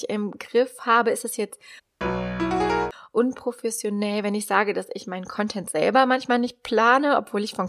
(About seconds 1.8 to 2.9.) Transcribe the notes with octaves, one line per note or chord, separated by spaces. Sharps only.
B1 B2 F#3 B4
E4
F#4
G#4
A#4